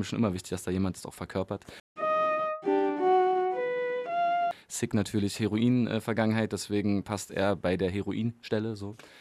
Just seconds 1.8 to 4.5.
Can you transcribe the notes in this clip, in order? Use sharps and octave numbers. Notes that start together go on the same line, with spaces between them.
D#5
D4 G4
F#4
B4
F5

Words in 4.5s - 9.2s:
Sick natürlich Heroin-Vergangenheit, deswegen passt er bei der Heroinstelle so.